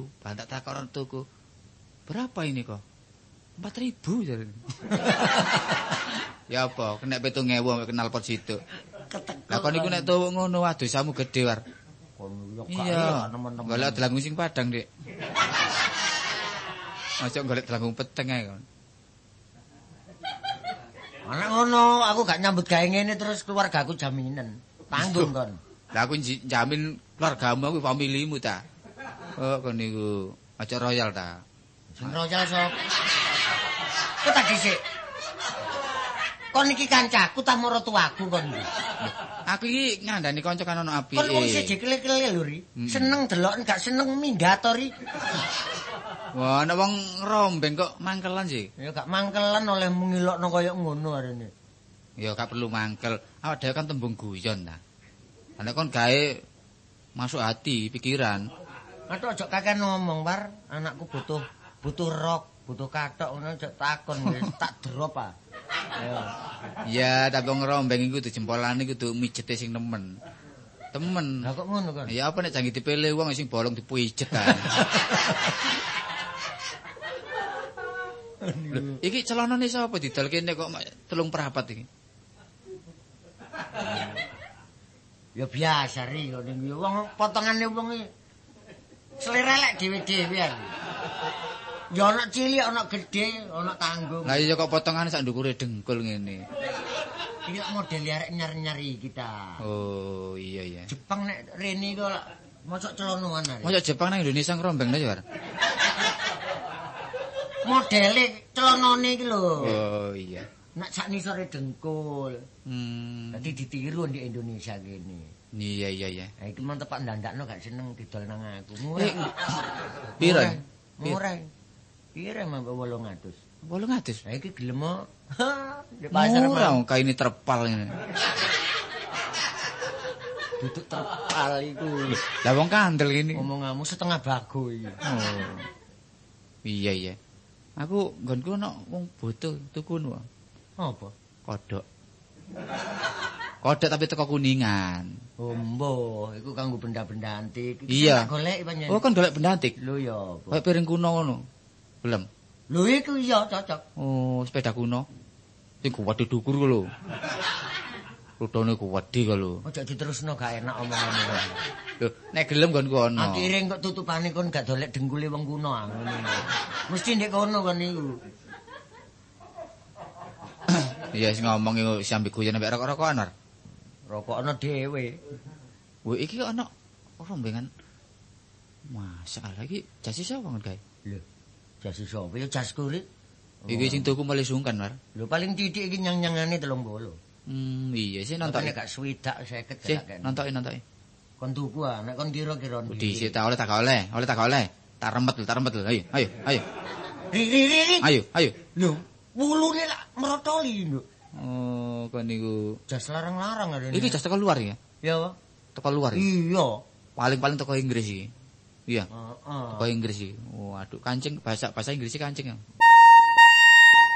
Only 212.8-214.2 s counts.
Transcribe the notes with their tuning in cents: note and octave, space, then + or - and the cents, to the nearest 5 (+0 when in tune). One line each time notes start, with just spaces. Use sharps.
A#5 -15
A#5 -5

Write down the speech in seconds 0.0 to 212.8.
Bahan tak takon tuku. Berapa ini kok? 4000 jare. ya apa, kena 7000 ambek kenal pot situ. Lah kon niku nek tuwuk ngono waduh samu gedhe war. Kon yo gak Iya. teman-teman. Golek delangung sing padang, Dik. Ojo golek delangung peteng ae kon. Ana ngono, aku gak nyambut gawe ngene terus keluargaku jaminan. Tanggung kon. Lah aku jamin keluargamu aku familimu ta. Oh kon niku aja royal ta. Sing royal sop. Kok tak dhisik. Kon iki kancaku ta mara tuaku kon. Aku iki ngandani kanca kan ono apike. Kon wong siji kele-kele lho ri. Mm. Seneng deloken gak seneng minggat to ri. Wah, ana wong rombeng kok mangkelan sih. Ya gak mangkelan oleh mengilokno kaya ngono arene. Ya gak perlu mangkel. Awak dhewe kan tembung guyon ta. Nek kon gawe masuk hati, pikiran. Atuk aja kakek ngomong, Par. Anakku butuh butuh rok, butuh katok ngono aja takon tak drop ah. Ya. Wong rombeng iku kudu jempolane kudu mijete sing nemen. Temen. Lah kok ngono kan? Ya apa nek jangi dipilih wong sing bolong dipuijet kan. Lho, iki celanane sapa didol kene kok telung perapat iki? Ya biasa ri ngono. Wong potongane wong iki selera lek dhewe-dhewe. Ya ana cilik, ana gedhe, ana tanggung. Lah iya kok potongane sak ndukure dengkul ngene. Iki lak model arek nyar-nyari kita. Oh, iya iya. Jepang nek rene kok lak mosok celonoan arek. Mosok Jepang nang Indonesia ngrombeng ta, War? Modele celonone iki lho. Oh, iya. Nek sak nisore dengkul. Hmm. Dadi ditiru di Indonesia kene. Iya iya iya. Ha iki men tepak ndandakno gak seneng didol nang aku. Murah. Piro? Murah. Piro mah 800. 800. Ha iki gelem mo. Di pasar Murah mah wong kaine terpal ngene. duduk terpal iku. Lah wong kandel gini. Omonganmu setengah bago iki. Oh. Iya iya. Aku nggonku ana wong butuh tuku nu. Apa? Kodok. Kodok tapi teko kuningan. Oh, mbah, iku kanggo benda-benda antik. Iya. tak golek. Oh kan golek benda antik. Lho ya apa? Kayak piring kuno ngono. Belum. Lho iku iya cocok. Oh, sepeda kuno. Sing kuwat dukur ku lho. Rutone kuwedi ku lho. Ojo diterusno gak enak omonganmu. Lho, nek gelem nggonku ana. Akhire kok tutupane kon gak dolek dengkule wong kuno ah ngono. Mesti ndek kono kon niku. Iya sing ngomong iku sampe guyon ambek rokok-rokokan. Rokokno dhewe. Wih, iki ana rombengan. Masalah iki jasi sapa ngen gawe? Jas sapa ya jas kulit. Iki sing tuku mulai sungkan, War. Lho paling titik iki nyang-nyangane 30. Hmm, iya sih Nonton nonton. gak swidak 50 Sih, gak kene. nontoki nontoki. Kon tuku ah, nek kon kira-kira. Dhisik tak oleh tak oleh, oleh tak oleh. Tak rempet lho, tak rempet lho. Ayo, ayo, ayo. Ri ri ri. Ayo, ayo. Lho, wulune lak merotoli lho. Oh, kon niku. Jas larang-larang ada Iki jas teko luar ya? Ya, Pak. Teko luar ya? Iya. Paling-paling teko Inggris iki. Iya, Heeh. teko Inggris iki. Waduh, kancing bahasa bahasa Inggris iki kancing ya.